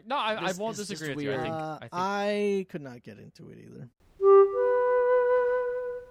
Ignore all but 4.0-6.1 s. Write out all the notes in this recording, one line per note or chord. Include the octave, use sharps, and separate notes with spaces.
G4
B4